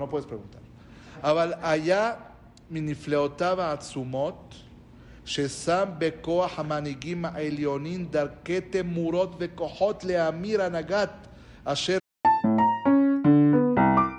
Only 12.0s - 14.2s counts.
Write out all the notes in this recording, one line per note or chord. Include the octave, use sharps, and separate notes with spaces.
A5
A2
A#5
C#4
D3
B3
C2
D6